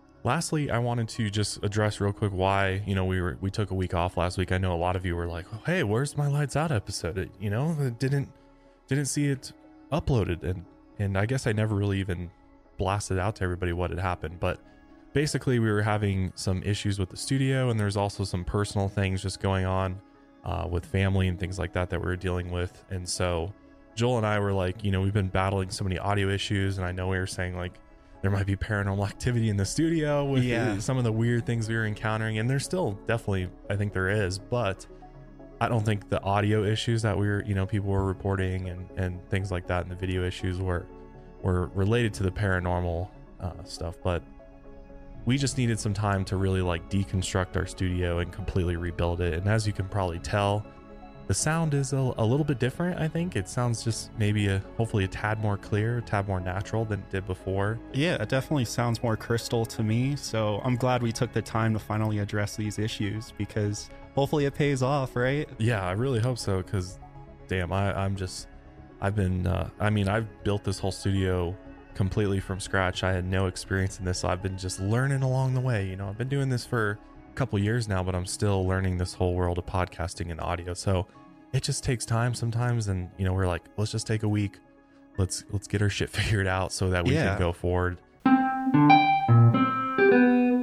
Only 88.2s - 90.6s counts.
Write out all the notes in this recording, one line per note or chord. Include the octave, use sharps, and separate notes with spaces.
C4
D3
G5
A#2
C4
G4
B3